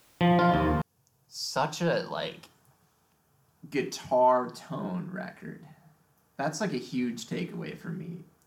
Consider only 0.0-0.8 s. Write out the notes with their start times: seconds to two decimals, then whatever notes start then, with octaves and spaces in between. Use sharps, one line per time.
0.21 F3
0.39 F4
0.54 D#2